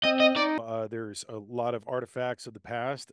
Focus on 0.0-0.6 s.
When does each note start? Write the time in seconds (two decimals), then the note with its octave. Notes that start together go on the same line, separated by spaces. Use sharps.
0.04 C4 D#5
0.20 D#5
0.35 D#4 D5